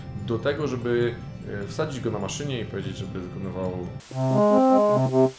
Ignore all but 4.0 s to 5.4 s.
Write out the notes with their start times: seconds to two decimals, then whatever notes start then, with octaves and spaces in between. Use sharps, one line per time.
4.12 C3
4.32 G#3
4.51 C4
4.71 G#3
4.90 C3
5.09 C3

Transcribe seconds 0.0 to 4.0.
do tego, żeby e, wsadzić go na maszynie i powiedzieć, żeby wykonywał